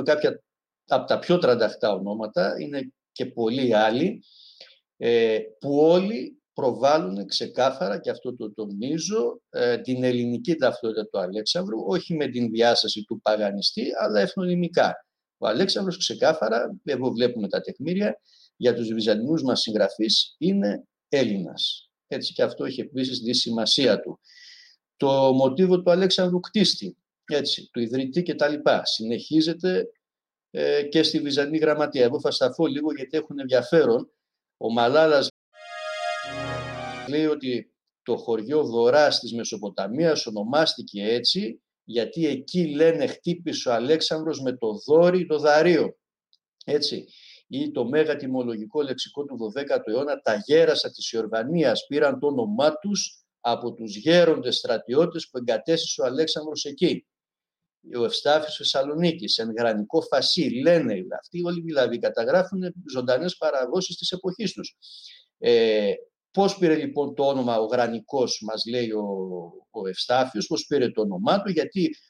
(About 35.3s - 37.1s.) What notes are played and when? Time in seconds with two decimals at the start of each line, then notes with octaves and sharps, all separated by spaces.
35.52 D#5 F5 G#6
36.22 D#2 B2 C#4 D#5
36.67 F#5 G5 D6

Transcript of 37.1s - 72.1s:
λέει ότι το χωριό Βορράς της Μεσοποταμίας ονομάστηκε έτσι γιατί εκεί λένε χτύπησε ο Αλέξανδρος με το δόρι το δαρείο. Έτσι. Ή το μέγα τιμολογικό λεξικό του 12ου αιώνα, τα γέρασα της Ιορδανίας πήραν το όνομά τους από τους γέροντες στρατιώτες που εγκατέστησε ο Αλέξανδρος εκεί. Ο Ευστάφης Θεσσαλονίκης, εν γρανικό φασί, λένε αυτοί όλοι δηλαδή καταγράφουν ζωντανές παραδόσεις της εποχής τους. Ε, Πώς πήρε λοιπόν το όνομα ο Γρανικός, μας λέει ο, ο Ευστάφιος, πώς πήρε το όνομά του, γιατί